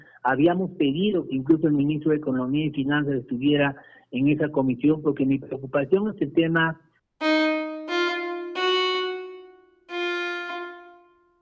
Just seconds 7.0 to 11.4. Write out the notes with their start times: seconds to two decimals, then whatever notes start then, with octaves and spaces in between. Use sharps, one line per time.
7.21 D#4
7.89 F4
8.56 F#4
9.91 F4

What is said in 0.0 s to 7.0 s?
Habíamos pedido que incluso el ministro de Economía y Finanzas estuviera en esa comisión porque mi preocupación es el tema